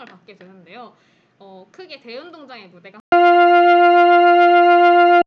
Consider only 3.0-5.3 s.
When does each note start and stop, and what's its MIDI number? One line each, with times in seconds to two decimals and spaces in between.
3.12 5.21 65
3.12 5.21 77